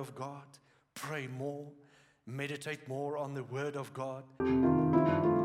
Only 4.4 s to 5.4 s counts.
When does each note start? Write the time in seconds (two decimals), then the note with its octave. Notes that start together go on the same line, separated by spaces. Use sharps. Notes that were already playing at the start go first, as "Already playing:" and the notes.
Already playing: F2 G4
4.49 C3
4.63 D#3 F4
4.78 D#3
4.93 F3 E4
5.08 G2
5.23 A3 F4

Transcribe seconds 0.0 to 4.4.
of God, pray more, meditate more on the Word of God,